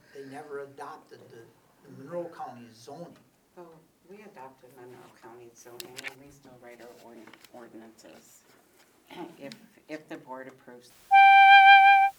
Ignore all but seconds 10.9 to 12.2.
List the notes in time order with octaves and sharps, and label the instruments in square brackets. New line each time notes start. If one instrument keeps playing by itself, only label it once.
[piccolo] G5